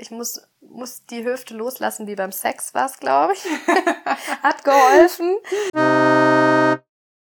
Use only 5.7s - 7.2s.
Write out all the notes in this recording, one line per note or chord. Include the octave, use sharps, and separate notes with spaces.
C3 D#4